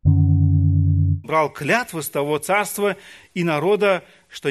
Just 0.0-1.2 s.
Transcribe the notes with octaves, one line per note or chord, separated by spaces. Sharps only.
F#2 D3 D#3 C#4